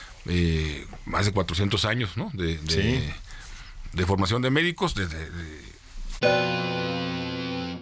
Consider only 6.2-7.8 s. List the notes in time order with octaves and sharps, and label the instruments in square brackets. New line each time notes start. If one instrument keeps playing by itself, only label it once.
[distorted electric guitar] F2 F4 [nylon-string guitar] B2 [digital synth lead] B4 [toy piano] C5 D5 G5